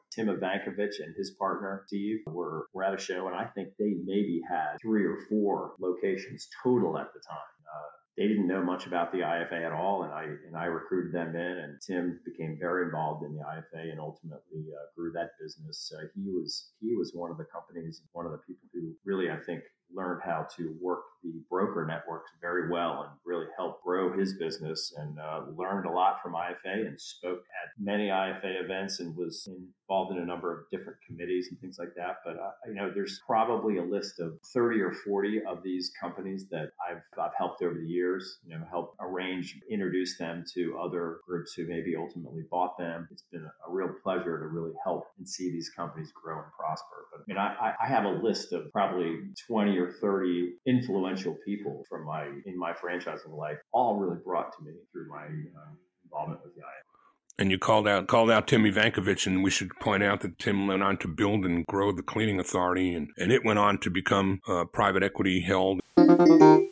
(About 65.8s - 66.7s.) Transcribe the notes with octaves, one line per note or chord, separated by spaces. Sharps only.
F3 C#4 D#4
F3
F3
E3 D#4 F4
D#3 F4 G4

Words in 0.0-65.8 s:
Tim Ivankovich and his partner Steve were were at a show, and I think they maybe had three or four locations total at the time. Uh, they didn't know much about the IFA at all, and I and I recruited them in. And Tim became very involved in the IFA and ultimately uh, grew that business. Uh, he was he was one of the companies, one of the people who really I think learned how to work the broker networks very well and really helped grow his business and uh, learned a lot from IFA and spoke at many IFA events and was involved in a number of different committees and things like that. But uh, you know, there's probably a list of 30 or 40 of these companies that I've, I've helped over the years. You know, help arrange, introduce them to other groups who maybe ultimately bought them. It's been a, real pleasure to really help and see these companies grow and prosper. But I mean, I, I have a list of probably 20 or 30 influential people from my in my franchising life, all really brought to me through my uh, involvement with the IFA. And you called out called out Tim Ivankovich, and we should point out that Tim went on to build and grow the cleaning authority, and, and it went on to become uh, private equity held.